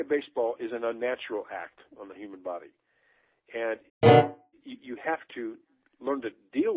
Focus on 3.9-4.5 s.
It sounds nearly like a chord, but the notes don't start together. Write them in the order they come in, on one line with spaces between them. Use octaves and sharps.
D#3 B2 D3